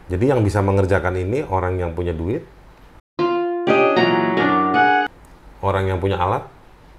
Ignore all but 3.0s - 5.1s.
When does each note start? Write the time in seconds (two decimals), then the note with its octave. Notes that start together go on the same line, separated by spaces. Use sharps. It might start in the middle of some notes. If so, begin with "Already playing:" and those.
3.19 F4
3.67 C#4 D4 G4 D#5
3.96 A#2 E3 F#3 G#3 A#5
4.37 F#2 D4 A#4
4.74 G#4 F#5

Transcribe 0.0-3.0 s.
jadi yang bisa mengerjakan ini orang yang punya duit,